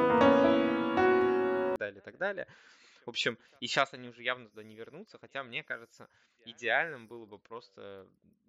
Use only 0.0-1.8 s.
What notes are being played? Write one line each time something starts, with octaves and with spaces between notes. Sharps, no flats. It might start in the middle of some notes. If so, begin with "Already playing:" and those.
Already playing: C#3 E3 G3 B3 E4
A#3
C#4
B3
E4
F#4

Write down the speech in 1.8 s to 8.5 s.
далее, и так далее. В общем, и сейчас они уже явно туда не вернутся, хотя, мне кажется, идеальным было бы просто